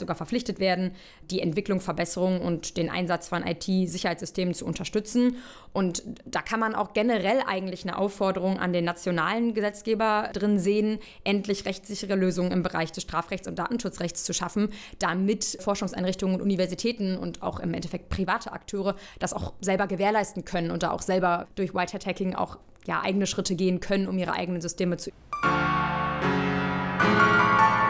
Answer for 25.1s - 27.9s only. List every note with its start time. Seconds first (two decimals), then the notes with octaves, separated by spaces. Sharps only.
25.33 D6
25.43 D2 D3 F3 C#6 F6
26.22 F2 C#3 F#3
27.00 B1 A2 F3 G#3 D6 F#6
27.20 C#6 F6
27.33 F6
27.39 B5 D6
27.59 A5 C#6